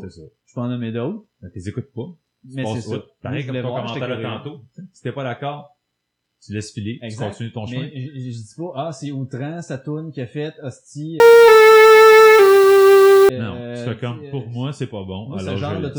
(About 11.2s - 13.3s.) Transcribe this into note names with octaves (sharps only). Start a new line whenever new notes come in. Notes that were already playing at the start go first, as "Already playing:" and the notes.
Already playing: A#4
A4
G4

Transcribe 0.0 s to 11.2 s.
C'est ça. Je peux en nommer d'autres. Ben, t'es écoutes pas. Mais c'est ça. Pareil comme ton commentaire tantôt. Si t'es pas d'accord, tu laisses filer, tu Exact. continues ton chemin. Mais je, je dis pas, ah, c'est outrant, sa tune qu'il a faite, hostie.